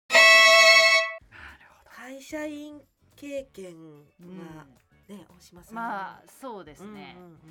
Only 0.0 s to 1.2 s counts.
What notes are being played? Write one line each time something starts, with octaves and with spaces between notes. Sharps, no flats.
E5 C#6